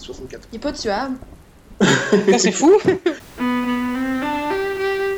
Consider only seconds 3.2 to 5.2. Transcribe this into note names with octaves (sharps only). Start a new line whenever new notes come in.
B3
B3
C4
D4
G4
G4